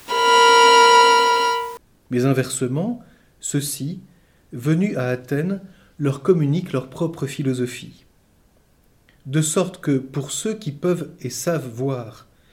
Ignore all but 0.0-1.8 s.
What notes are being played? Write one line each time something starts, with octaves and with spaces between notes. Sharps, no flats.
A#4 B5 F6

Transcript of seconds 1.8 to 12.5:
Mais inversement, ceux-ci, venus à Athènes, leur communiquent leur propre philosophie. De sorte que pour ceux qui peuvent et savent voir,